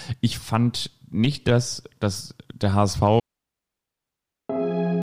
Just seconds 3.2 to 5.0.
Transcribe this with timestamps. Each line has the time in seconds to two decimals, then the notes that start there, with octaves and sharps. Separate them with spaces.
4.49 F3 C4 G#4 E5 G#5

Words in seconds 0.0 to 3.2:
Ich fand nicht, dass, dass der HSV